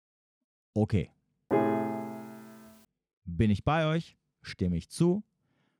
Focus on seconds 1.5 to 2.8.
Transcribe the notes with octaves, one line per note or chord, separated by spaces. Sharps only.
A2 C3 G#4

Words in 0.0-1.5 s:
Okay,